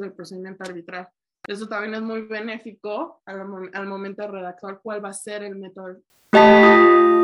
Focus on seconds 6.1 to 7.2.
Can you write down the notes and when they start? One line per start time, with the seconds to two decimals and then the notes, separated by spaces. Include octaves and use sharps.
6.33 A3 G4 D#5 A5 B6
6.63 F4 D#6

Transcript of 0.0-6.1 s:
del procedimiento arbitral. Eso también es muy benéfico al, momento de redactar cuál va a ser el método